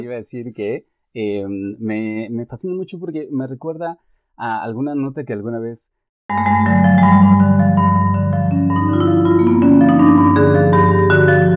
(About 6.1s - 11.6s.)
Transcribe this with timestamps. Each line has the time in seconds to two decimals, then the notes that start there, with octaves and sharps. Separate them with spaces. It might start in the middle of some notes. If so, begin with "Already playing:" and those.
6.30 G2 G#3
6.38 A3
6.46 G2 G#3
6.66 D3 F#3
6.84 F3
6.98 G#3
7.03 G2 G3
7.22 G2
7.40 D3
7.59 F3
7.77 G2
7.96 G2
8.14 D3
8.33 F3
8.51 G2 C#4
8.70 G2
8.76 D#4
8.89 D3 F4
9.00 E4
9.07 F3
9.25 G2 F4
9.39 A#3
9.44 G2 B3
9.54 C4
9.62 D3 C#4
9.81 F3
9.89 D#4
9.99 G2 D4
10.17 G2
10.36 D3 G#4
10.55 F3
10.73 G2 G4
10.92 G2
11.10 D3 F#4
11.28 F3